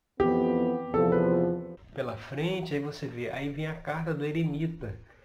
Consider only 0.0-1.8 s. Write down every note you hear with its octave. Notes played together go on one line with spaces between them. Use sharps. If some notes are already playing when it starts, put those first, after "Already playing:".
F2 E3 B3 G4
E2 C3 F3 A4
B4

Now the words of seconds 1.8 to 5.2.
pela frente, aí você vê, aí vem a carta do eremita,